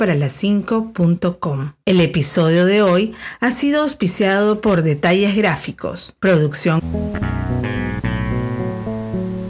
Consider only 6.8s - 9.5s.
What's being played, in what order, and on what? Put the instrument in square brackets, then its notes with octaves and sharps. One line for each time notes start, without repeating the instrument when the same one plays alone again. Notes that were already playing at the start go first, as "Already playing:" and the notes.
Already playing: [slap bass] E2
[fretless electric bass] G#3
[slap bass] E2
[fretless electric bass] B1 [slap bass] F#2
[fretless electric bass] B2
[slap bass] G#2
[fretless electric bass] B1
[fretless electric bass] B1 [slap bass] A2
[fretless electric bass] B2
F#3
A3
F#3